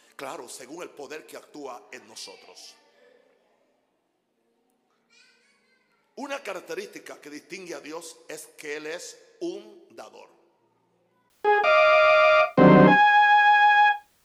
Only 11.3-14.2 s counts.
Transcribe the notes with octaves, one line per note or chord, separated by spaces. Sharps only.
G#4
D#5 F5 D6
D3 D#3 F#3 G3 C4 C5
G#5